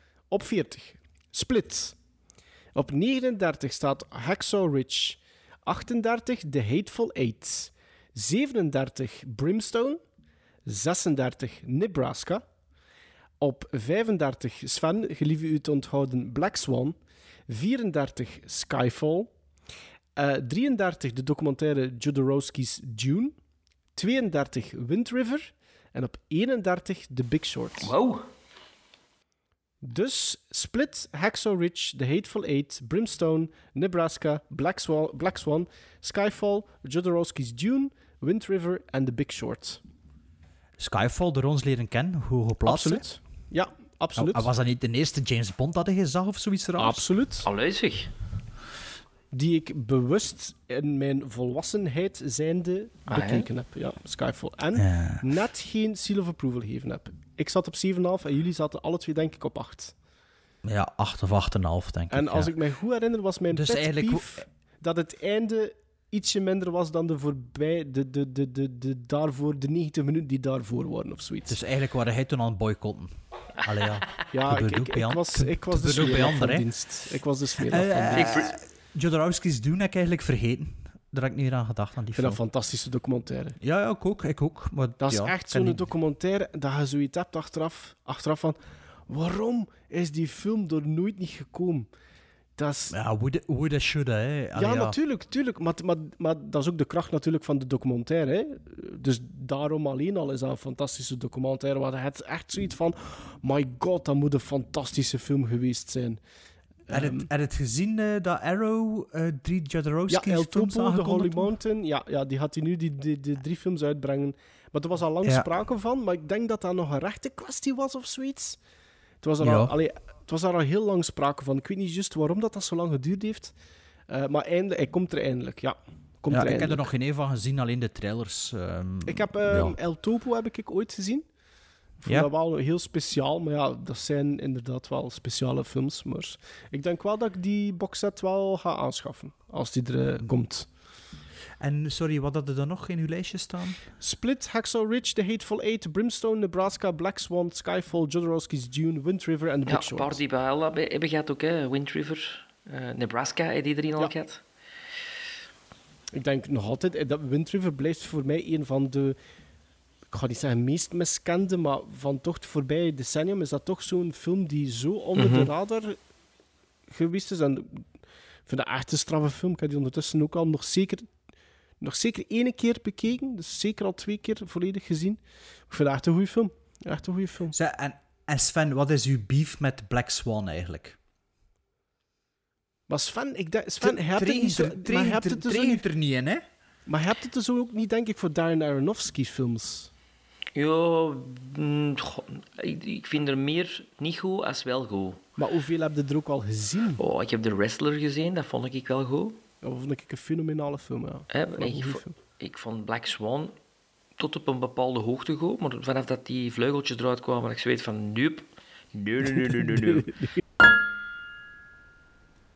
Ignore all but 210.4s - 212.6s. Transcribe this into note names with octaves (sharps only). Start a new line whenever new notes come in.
F6 G#6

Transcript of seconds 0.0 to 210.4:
op 40, Split. Op 39 staat Hacksaw Ridge. 38, The Hateful Eight. 37, Brimstone. 36, Nebraska. Op 35, Sven, gelieve u te onthouden, Black Swan. 34, Skyfall. Eh, 33, de documentaire Jodorowsky's Dune. 32, Wind River. En op 31, The Big Short. Wow. Dus Split, Hacksaw Ridge, The Hateful Eight, Brimstone, Nebraska, Black Swan, Black Swan Skyfall, Jodorowsky's Dune, Wind River en The Big Short. Skyfall, door ons leren kennen, hoe geplaatst. Absoluut. Ja, absoluut. En was dat niet de eerste James Bond dat je zag of zoiets raars? Absoluut. Allee zeg. Die ik bewust in mijn volwassenheid zijnde Ah, bekeken heb. Ja, Skyfall. En Ja. net geen seal of approval gegeven heb. Ik zat op 7,5 en jullie zaten alle twee denk ik op 8. Ja, 8 of 8,5 denk ik. En als ja. ik me goed herinner, was mijn Dus eigenlijk dat het einde ietsje minder was dan de voorbij, de, de, de, de, de, daarvoor, de 90 minuten die daarvoor waren of zoiets. Dus eigenlijk waren hij toen aan het boycotten. Allee, ja. ja, ik, was, ik was de smeerlap van dienst. Ik was de smeerlap Eh, van eh, dienst. Jodorowsky's Doen heb ik eigenlijk vergeten. Daar heb ik niet aan gedacht, aan die Ik vind film. dat een fantastische documentaire. Ja, ja, ik ook. Ik ook maar, Dat is echt zo'n documentaire dat je zoiets hebt achteraf, achteraf van... Waarom is die film er nooit niet gekomen? Dat is... Ja, woulda, woulda, shoulda, hè. Allee, ja, natuurlijk, tuurlijk. Maar, maar, maar dat is ook de kracht natuurlijk van de documentaire. Hè? Dus daarom alleen al is dat een fantastische documentaire. Want het is echt zoiets van... My god, dat moet een fantastische film geweest zijn. Heb je het- heb je het gezien eh, dat Arrow eh, drie Ja, Jodorowsky's El films Topo, The Holy? Mountain. Ja, ja, die gaat hij nu die, die, die drie films uitbrengen. Maar er was al lang Ja. sprake van. Maar ik denk dat dat nog een rechte kwestie was of zoiets. Het was er, Ja. al, allee, het was al heel lang sprake van. Ik weet niet juist waarom dat, dat zo lang geduurd heeft. Eh, maar eindelijk, hij komt er eindelijk. Ja, komt Ja, er ik heb er nog geen een van gezien, alleen de trailers. ehm, Ik heb ehm, ja. El Topo heb ik ooit gezien. Ik vond Ja. dat wel heel speciaal. Maar ja, dat zijn inderdaad wel speciale films. Maar ik denk wel dat ik die boxset wel ga aanschaffen. Als die er eh, komt. En sorry, wat had er dan nog in uw lijstje staan? Split, Hacksaw Ridge, The Hateful Eight, Brimstone, Nebraska, Black Swan, Skyfall, Jodorowsky's Dune, Wind River en The Ja, Big een Short. paar die bij Al hebben hebben gehad ook, hè. Wind River, eh, Nebraska, heb die erin al Ja. gehad. Ik denk nog altijd, eh, dat Wind River blijft voor mij een van de, ik ga niet zeggen meest miskende, maar van toch het voorbije decennium is dat toch zo'n film die zo onder Mhm. de radar geweest is. En ik vind dat echt een straffe film. Ik heb die ondertussen ook al nog zeker, nog zeker één keer bekeken. Dus zeker al twee keer volledig gezien. Ik vind dat echt een goede film. Echt een goede film. En, en Sven, wat is uw beef met Black Swan eigenlijk? Maar Sven, ik denk, Sven, Het hij hebt het niet zo... regent er- het het er- dus het er niet in, hè? Maar je hebt het dus ook niet, denk ik, voor Darren Aronofsky films. Ja, mm, goh, ik, ik vind er meer niet goed als wel goed. Maar hoeveel heb je er ook al gezien? Oh, ik heb The Wrestler gezien, dat vond ik wel goed. Dat vond ik een fenomenale film, ja. Ik, film. vond Black Swan tot op een bepaalde hoogte goed, maar vanaf dat die vleugeltjes eruit kwamen, ik zoiets van, nope. Nee, nee, nee, nee, nee.